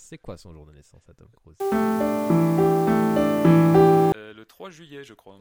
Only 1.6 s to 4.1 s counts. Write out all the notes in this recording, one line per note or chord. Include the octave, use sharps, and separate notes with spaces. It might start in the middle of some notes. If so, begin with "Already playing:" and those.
Already playing: G4
A3
D4
E3
G4
A3
D4
E3
G4